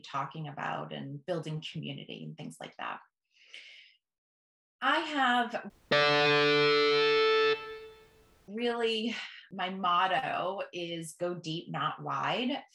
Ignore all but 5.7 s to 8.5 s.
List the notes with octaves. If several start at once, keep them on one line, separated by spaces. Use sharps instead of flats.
A4 D5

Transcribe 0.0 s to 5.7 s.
talking about and building community and things like that. I have